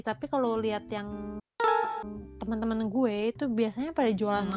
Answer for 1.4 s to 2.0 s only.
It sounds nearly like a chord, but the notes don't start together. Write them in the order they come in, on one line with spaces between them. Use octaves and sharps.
A#4 A4 G#5